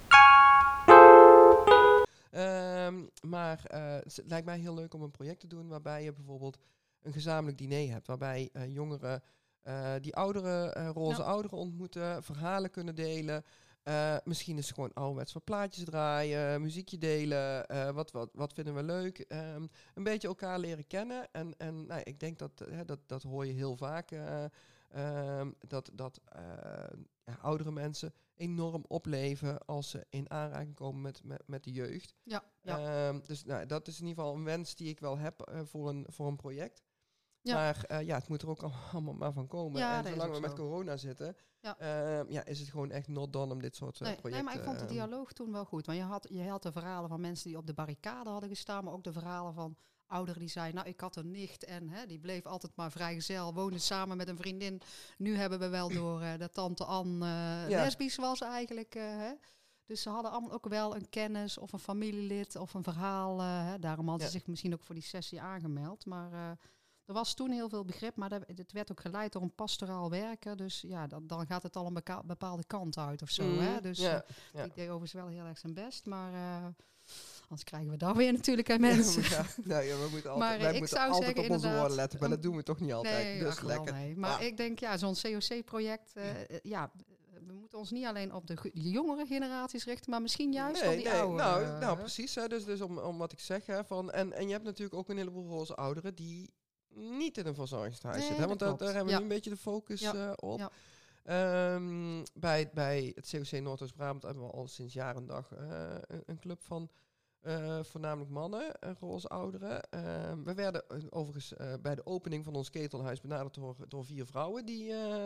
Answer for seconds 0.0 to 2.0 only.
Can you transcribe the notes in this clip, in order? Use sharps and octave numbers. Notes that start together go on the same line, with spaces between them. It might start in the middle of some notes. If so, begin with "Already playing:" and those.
G#5 C#6 F6
F4 G#4 A4 C5
G#4 B4